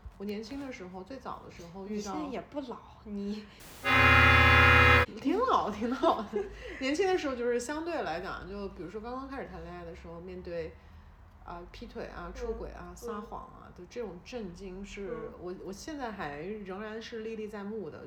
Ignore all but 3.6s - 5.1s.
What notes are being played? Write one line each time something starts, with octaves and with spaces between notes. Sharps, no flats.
E2 A#2 C4 G#4 B4 C#5